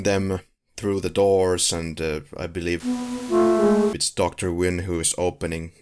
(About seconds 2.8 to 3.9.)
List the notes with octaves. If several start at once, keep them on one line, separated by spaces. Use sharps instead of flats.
B3
A3 F4
G#3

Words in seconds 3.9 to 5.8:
it's Dr. Wynn who is opening